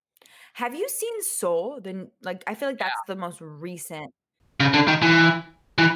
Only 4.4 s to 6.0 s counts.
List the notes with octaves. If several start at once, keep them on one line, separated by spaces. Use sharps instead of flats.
C#3
D3
D#3
E3
E3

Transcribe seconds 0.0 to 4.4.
Have you seen Soul? Then, like, I feel like that's the most recent.